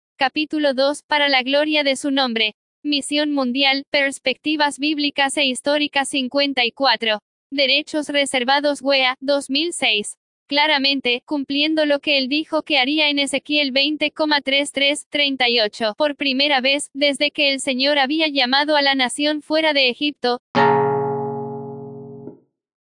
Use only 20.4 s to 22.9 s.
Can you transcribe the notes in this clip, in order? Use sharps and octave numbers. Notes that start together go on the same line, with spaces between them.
A#1 C#3 C#4 A5 A#5